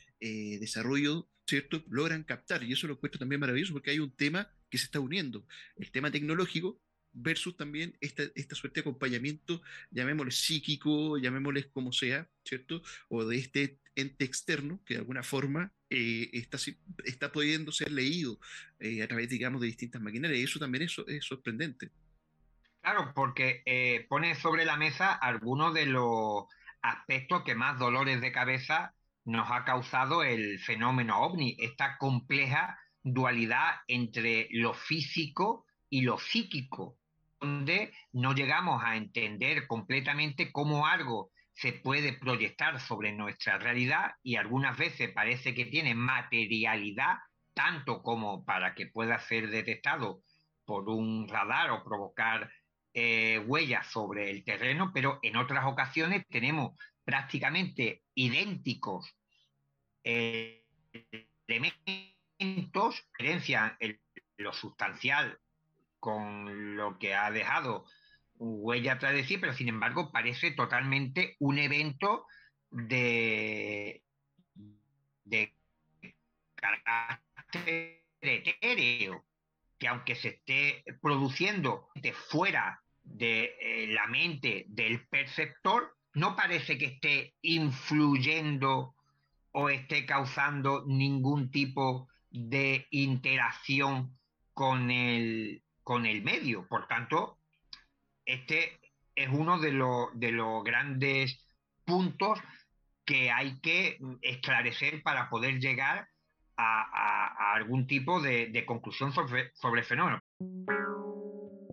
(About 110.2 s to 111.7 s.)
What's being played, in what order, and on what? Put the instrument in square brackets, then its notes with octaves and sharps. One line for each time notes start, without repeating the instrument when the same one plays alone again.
[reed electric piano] F#3
[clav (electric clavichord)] G3 G#3 C#4 [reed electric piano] G#4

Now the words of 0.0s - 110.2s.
eh, desarrollo ¿cierto? Logran captar, y eso lo encuentro también maravilloso porque hay un tema que se está uniendo, el tema tecnológico versus también esta, esta suerte de acompañamiento, llamémosle psíquico, llamémosle como sea, ¿cierto? O de este ente externo que de alguna forma eh, está, está pudiendo ser leído eh, a través, digamos, de distintas maquinarias, y eso también es, es sorprendente. Claro, porque eh, pone sobre la mesa algunos de los aspectos que más dolores de cabeza nos ha causado el fenómeno ovni, esta compleja dualidad entre lo físico y lo psíquico, donde no llegamos a entender completamente cómo algo se puede proyectar sobre nuestra realidad y algunas veces parece que tiene materialidad tanto como para que pueda ser detectado por un radar o provocar eh, huellas sobre el terreno, pero en otras ocasiones tenemos prácticamente idénticos eh, elementos, diferencia en lo sustancial con lo que ha dejado huella tras de sí, pero sin embargo parece totalmente un evento de, de carácter etéreo. que aunque se esté produciendo de fuera de eh, la mente del perceptor, no parece que esté influyendo o esté causando ningún tipo de interacción con el, con el medio. Por tanto, este es uno de, los grandes puntos que hay que esclarecer para poder llegar a, algún tipo de, conclusión sobre, sobre, el fenómeno.